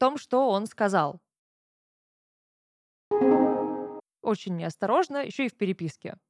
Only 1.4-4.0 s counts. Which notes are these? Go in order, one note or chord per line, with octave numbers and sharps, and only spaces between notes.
G#4
C4
D#4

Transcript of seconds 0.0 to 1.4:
том, что он сказал.